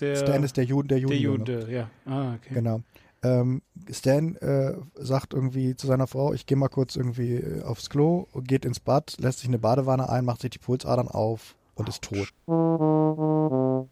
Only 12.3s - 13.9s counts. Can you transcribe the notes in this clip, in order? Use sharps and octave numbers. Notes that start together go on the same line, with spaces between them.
E3
D#3
D#3
C3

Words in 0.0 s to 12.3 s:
der- Stan ist der Jude, der Jude. der Jude, ja. Ah, okay. Genau. Ähm, Stan äh, sagt irgendwie zu seiner Frau, ich gehe mal kurz irgendwie äh, aufs Klo, geht ins Bad, lässt sich eine Badewanne ein, macht sich die Pulsadern auf und ist tot.